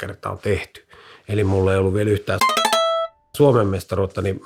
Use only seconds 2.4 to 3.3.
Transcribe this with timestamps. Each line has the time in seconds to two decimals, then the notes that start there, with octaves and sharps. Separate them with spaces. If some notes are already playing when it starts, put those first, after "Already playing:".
2.41 C6
2.49 D#5
2.57 E5
2.65 A5
2.73 E5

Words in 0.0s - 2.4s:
kerta on tehty. Eli mulla ei ollut vielä yhtään